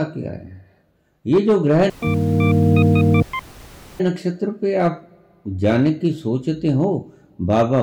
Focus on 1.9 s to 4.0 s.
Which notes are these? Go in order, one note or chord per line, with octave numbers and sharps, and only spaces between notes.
G2 D#3 A#3 D6
D6
D#6
D#6
D6
C6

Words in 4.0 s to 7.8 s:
नक्षत्र पे आप जाने की सोचते हो, बाबा